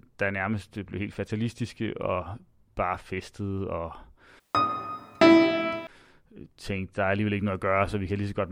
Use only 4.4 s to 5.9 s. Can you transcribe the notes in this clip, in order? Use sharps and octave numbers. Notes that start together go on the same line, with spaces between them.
D#6
E4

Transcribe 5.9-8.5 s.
øh, tænkte, der er alligevel ikke noget at gøre, så vi kan lige så godt